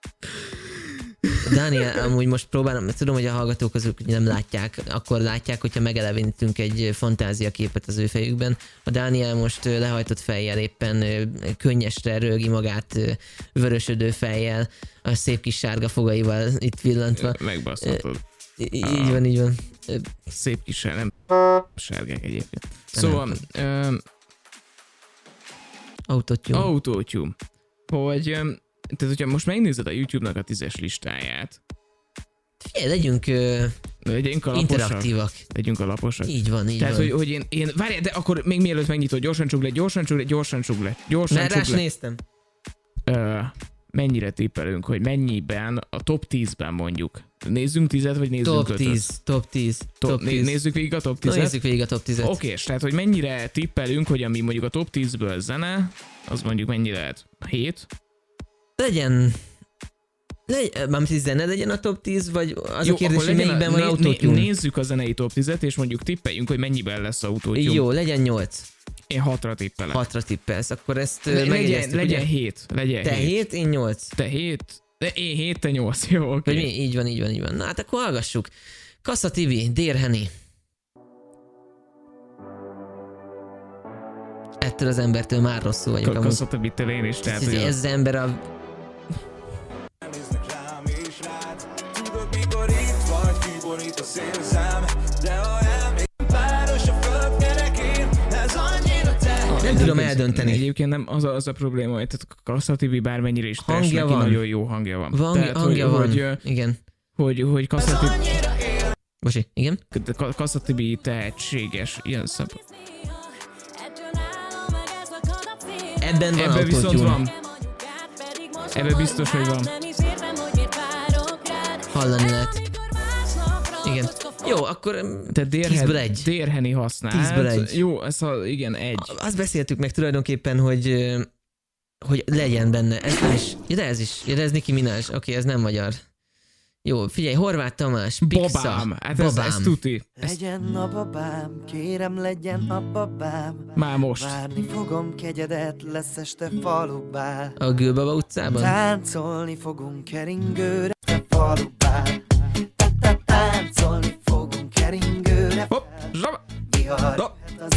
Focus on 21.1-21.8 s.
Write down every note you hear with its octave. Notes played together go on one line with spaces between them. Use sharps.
F#3